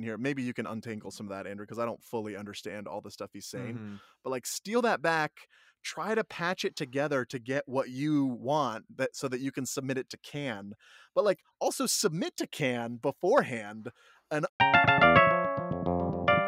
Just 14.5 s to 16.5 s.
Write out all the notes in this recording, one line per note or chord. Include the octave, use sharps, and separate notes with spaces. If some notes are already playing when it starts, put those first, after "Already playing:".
C#3 G5 A#5
C#4 F5 A5
C#3 F5 A5
E2 D5 F5
F3 C#5 E5
F3
C#4
F3
F2
F2
G3
F2
G3 D5 F5